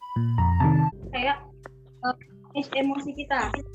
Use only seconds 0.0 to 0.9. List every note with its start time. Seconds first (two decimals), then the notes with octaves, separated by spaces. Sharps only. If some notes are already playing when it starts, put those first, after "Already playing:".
Already playing: B5
0.16 A#2
0.38 F2 A#5
0.60 C3 D#3 A5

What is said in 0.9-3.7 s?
kayak uh, emosi kita.